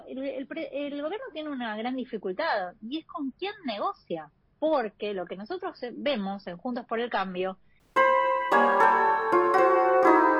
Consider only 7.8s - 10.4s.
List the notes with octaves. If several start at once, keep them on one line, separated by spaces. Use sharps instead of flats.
C5 B5
G3 A#3 C#5 G#5
A4 G5
F4 C#5
F#4 C5
D#4 E4 G4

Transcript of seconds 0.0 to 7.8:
El, el el gobierno tiene una gran dificultad y es con quién negocia. Porque lo que nosotros vemos en Juntos por el Cambio